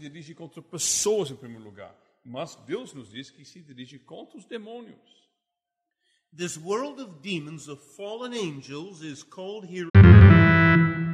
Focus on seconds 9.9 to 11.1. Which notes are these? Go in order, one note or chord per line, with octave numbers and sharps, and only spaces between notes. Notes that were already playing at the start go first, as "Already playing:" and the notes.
G2
F2
G#2
G2
E3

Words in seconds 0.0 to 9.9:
dirige contra pessoas em primeiro lugar, mas Deus nos diz que se dirige contra os demônios. This world of demons, of fallen angels, is called here